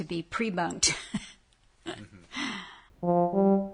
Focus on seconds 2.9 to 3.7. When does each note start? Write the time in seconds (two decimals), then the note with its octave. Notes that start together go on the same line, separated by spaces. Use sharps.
3.03 F3
3.33 G3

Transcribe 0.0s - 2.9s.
be pre-bunked. mm-hmm.